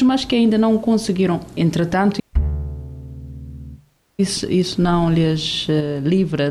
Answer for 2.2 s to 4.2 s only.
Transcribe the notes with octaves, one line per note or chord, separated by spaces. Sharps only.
D2 C3